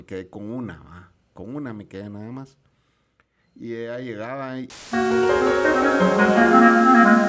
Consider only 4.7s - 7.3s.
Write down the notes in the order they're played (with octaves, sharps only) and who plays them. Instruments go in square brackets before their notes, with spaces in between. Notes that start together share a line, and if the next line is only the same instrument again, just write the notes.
[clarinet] A#3 [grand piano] F#4
[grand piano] F#4 A#4
A#4
G#4 C5
[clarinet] C4
[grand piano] A#4 C#5
[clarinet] D#4 [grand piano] C5 D#5
[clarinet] C4
[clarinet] C#4 [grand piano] A#4 C#5
[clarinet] F#3 [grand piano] G#4 C5
[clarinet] G#3 [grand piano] F#4 A#4
[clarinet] A#3 [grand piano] F4 G#4
[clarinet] C4
A#3
C4
A#3
G#3